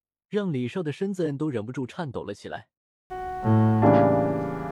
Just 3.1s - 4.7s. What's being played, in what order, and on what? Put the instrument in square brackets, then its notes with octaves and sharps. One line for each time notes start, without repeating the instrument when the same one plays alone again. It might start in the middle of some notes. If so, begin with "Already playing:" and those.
Already playing: [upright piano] F#4
[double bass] A2
[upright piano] C#3 E3 G3 A#3 D4